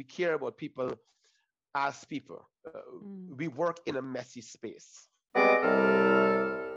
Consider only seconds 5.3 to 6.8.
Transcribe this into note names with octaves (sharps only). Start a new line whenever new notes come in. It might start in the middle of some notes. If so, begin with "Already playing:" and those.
G3 G#3 B3 C4 D#5 D6
C2 A2 C3 G3 A4 F6